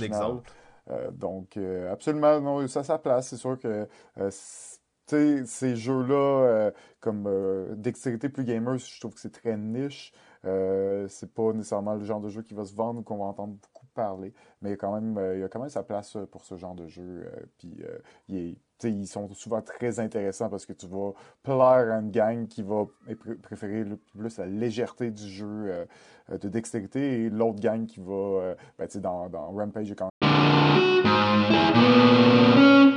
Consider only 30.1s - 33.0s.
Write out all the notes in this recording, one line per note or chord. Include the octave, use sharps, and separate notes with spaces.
D3 G#3
F#4
G#2
E4 G#4
A#2 B3
C#4